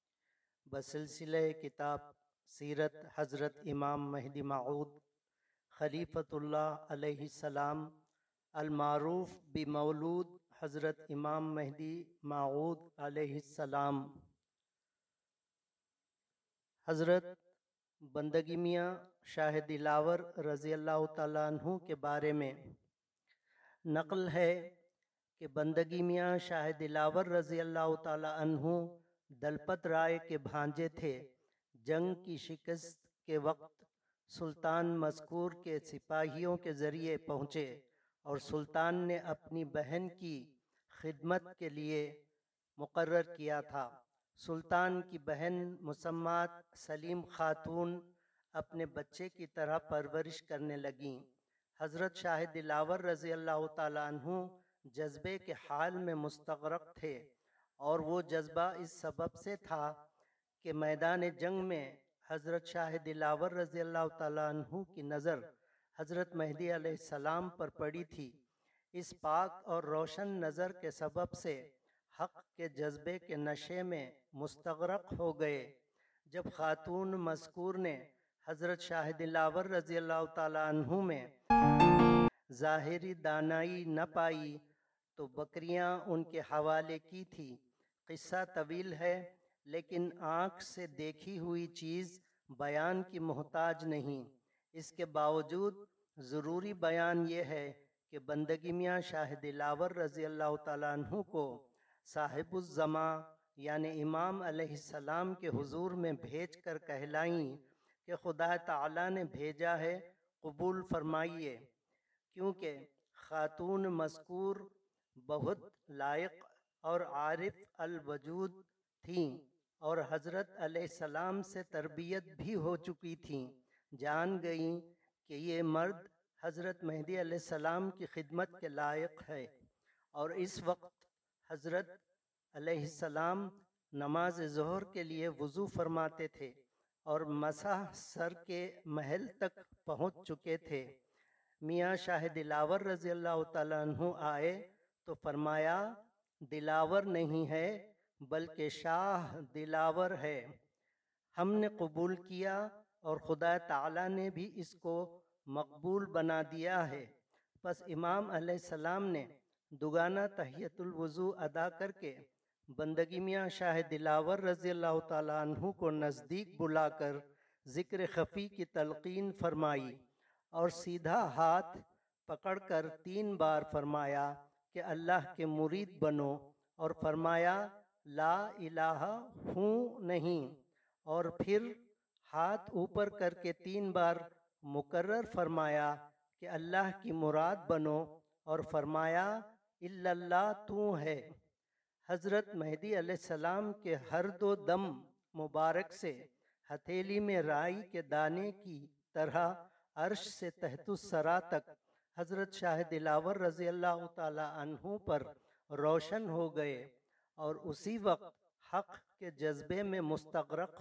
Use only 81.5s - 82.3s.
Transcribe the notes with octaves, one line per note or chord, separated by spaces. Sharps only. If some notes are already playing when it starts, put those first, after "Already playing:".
Already playing: A#3 G#5
D3
F3 A5
A#3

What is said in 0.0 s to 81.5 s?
بسلسلہ کتاب سیرت حضرت امام مہدی معود خلیفۃ اللہ علیہ السلام، المعروف بمولود حضرت امام مہدی معود علیہ السلام۔ حضرت بندگی میاں شاہ دلاور رضی اللہ تعالیٰ عنہ کے بارے میں نقل ہے کہ بندگی میاں شاہ دلاور رضی اللہ تعالی عنہ دلپت رائے کے بھانجے تھے۔ جنگ کی شکست کے وقت سلطان مذکور کے سپاہیوں کے ذریعے پہنچے اور سلطان نے اپنی بہن کی خدمت کے لیے مقرر کیا تھا۔ سلطان کی بہن مسمات سلیم خاتون اپنے بچے کی طرح پرورش کرنے لگیں۔ حضرت شاہ دلاور رضی اللہ تعالیٰ عنہ جذبے کے حال میں مستغرق تھے۔ اور وہ جذبہ اس سبب سے تھا کہ میدان جنگ میں حضرت شاہ دلاور رضی اللہ تعالیٰ عنہ کی نظر حضرت مہدی علیہ السلام پر پڑی تھی۔ اس پاک اور روشن نظر کے سبب سے حق کے جذبے کے نشے میں مستغرق ہو گئے۔ جب خاتون مذکور نے حضرت شاہ دلاور رضی اللہ تعالیٰ عنہ میں